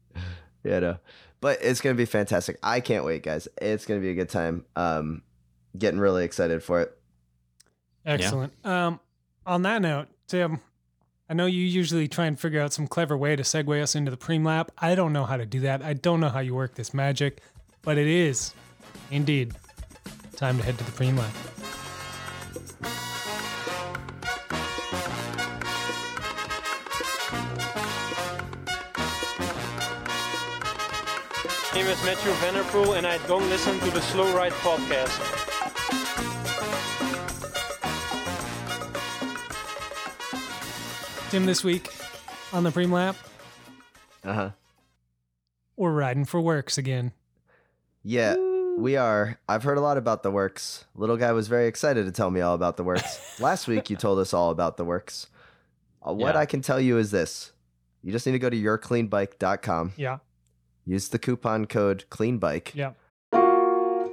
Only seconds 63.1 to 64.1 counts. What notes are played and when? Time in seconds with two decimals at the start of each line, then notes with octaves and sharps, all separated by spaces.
63.33 A#3 F4 F#4